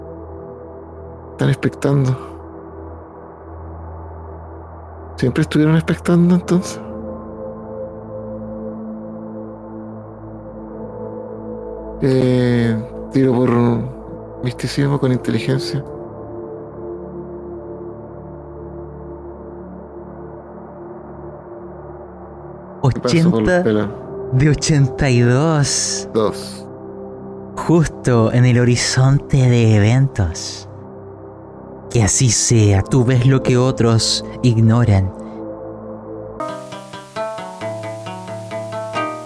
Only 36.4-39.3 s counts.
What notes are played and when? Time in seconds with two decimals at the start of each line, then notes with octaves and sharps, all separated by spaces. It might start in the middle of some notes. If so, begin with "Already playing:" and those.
Already playing: C3 C4 D#4
36.48 G3
36.72 G3
36.93 G3
37.16 A3
37.38 F#3
37.61 A2
37.83 A2
38.06 F#3
38.28 A2
38.51 A2
38.72 A3
38.93 A#2 D#4 G4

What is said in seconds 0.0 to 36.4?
Están expectando. ¿Siempre estuvieron expectando entonces? Eh, tiro por misticismo con inteligencia. De 82. Dos. Justo en el horizonte de eventos. Que así sea, tú ves lo que otros ignoran.